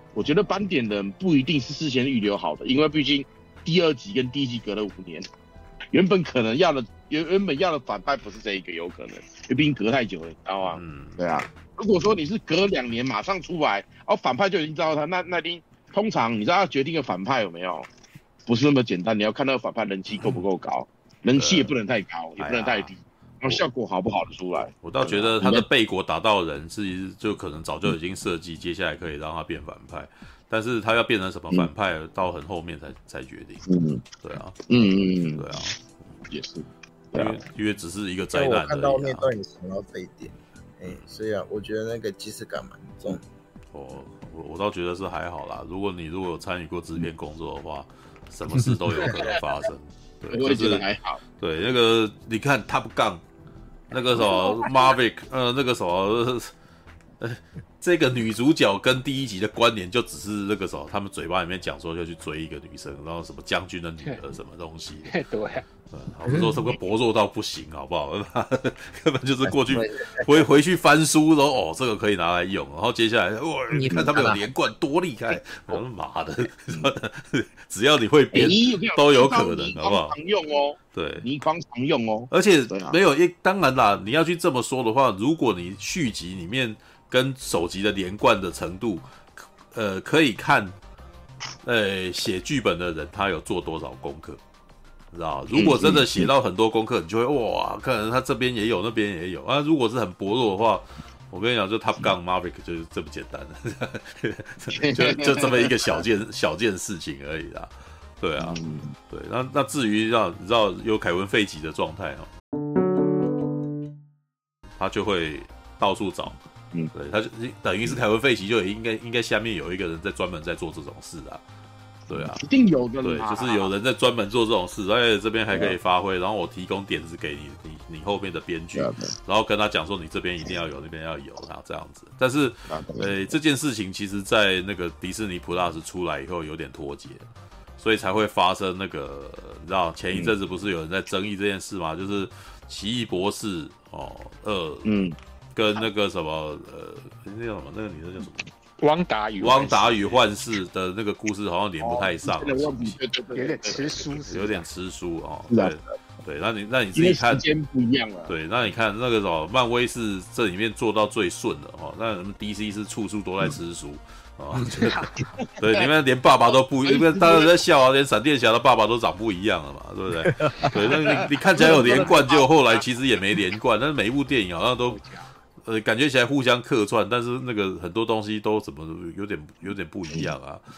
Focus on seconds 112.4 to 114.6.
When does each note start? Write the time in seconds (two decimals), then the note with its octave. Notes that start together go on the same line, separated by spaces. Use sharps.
112.53 D3
112.76 F#3
112.97 D3
113.20 B3
113.41 D3